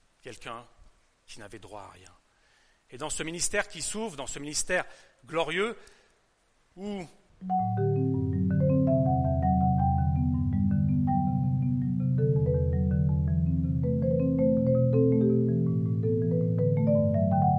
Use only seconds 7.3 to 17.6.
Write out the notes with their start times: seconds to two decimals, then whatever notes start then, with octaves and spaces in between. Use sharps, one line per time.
7.41 F#3
7.50 F#5
7.59 A2
7.77 D3 G4
7.96 C4
8.14 F#2
8.33 F#3
8.51 D3
8.60 C5
8.70 C4
8.87 C3 E5
9.05 E2 F#5
9.24 E2 E5
9.43 F#3 F#5
9.61 C3 F#5
9.79 E2 G5
9.98 D3
10.16 B3
10.34 G2
10.53 G3
10.71 D3
10.89 B3
11.07 F#3 G5
11.27 C3
11.44 C3
11.62 B3
11.81 F#3
12.00 C3
12.18 D3 A4
12.36 E2
12.46 B4
12.54 E2
12.73 F#3
12.91 D3
13.09 E2
13.28 E3
13.46 C4
13.64 C3
13.83 A3 B4
14.02 E3 C5
14.11 B4
14.19 C4
14.38 A3 C5
14.57 B2
14.67 C5
14.75 B2
14.93 C4 A4
15.12 A3
15.21 G4
15.30 B2
15.48 E3
15.67 A2
15.85 A2
16.03 B3 A4
16.22 E3
16.31 B4
16.41 A2
16.58 D3 B4
16.77 A3
16.87 D5
16.95 G2
17.14 F#3 E5
17.31 D3 G5
17.42 F#5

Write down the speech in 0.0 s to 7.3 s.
quelqu'un qui n'avait droit à rien. Et dans ce ministère qui s'ouvre, dans ce ministère glorieux, où